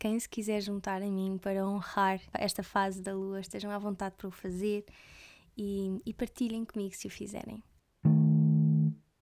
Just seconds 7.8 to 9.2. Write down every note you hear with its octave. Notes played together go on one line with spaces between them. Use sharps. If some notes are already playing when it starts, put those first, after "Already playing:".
D#3 A3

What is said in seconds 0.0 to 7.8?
quem se quiser juntar a mim para honrar esta fase da lua, estejam à vontade para o fazer e, e partilhem comigo se o fizerem.